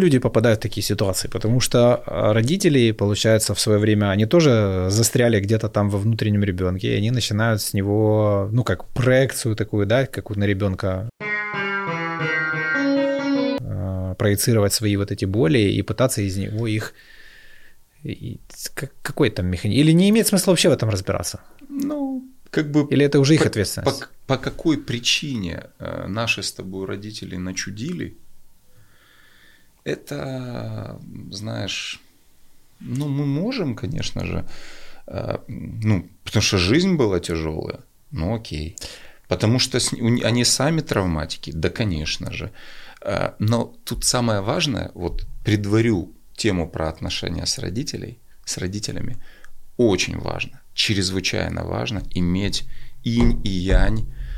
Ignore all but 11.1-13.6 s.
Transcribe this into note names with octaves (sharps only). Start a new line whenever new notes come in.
G#3
G3
E3
D#3
D#3
C#4
D#4
C#4
B3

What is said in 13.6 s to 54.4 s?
э, проецировать свои вот эти боли и пытаться из него их какой там механизм? Или не имеет смысла вообще в этом разбираться? Ну, как бы... Или это уже их ответственность? По, по какой причине э, наши с тобой родители начудили, это, знаешь, ну, мы можем, конечно же, э, ну, потому что жизнь была тяжелая, ну, окей. Потому что они сами травматики, да, конечно же. Э, но тут самое важное, вот предварю тему про отношения с родителей, с родителями, очень важно чрезвычайно важно иметь инь и янь